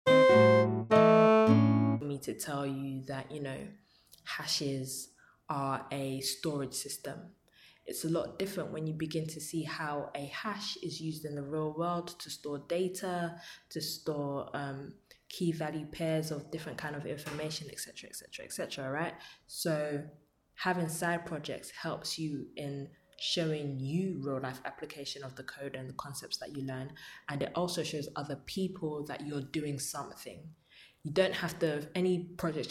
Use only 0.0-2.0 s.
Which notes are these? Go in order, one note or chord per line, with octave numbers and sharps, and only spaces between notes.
D#3 C4 C5
A2 G3 F#4
E3 A3 D#5
A2 C#4 D4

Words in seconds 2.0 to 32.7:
me to tell you that, you know, hashes are a storage system. It's a lot different when you begin to see how a hash is used in the real world to store data, to store um, key value pairs of different kind of information, etc., etc., etc. Right? So having side projects helps you in showing you real life application of the code and the concepts that you learn. And it also shows other people that you're doing something. You don't have to, any projects